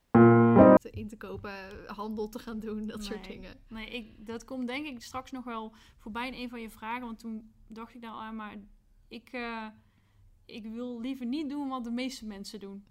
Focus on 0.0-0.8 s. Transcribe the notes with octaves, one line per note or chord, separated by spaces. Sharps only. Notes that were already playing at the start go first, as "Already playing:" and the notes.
A#2
G3 C4 D#4 G4